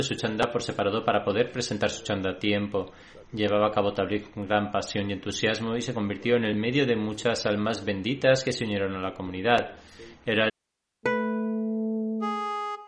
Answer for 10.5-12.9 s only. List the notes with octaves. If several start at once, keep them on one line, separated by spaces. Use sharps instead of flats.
A3 B4
G#4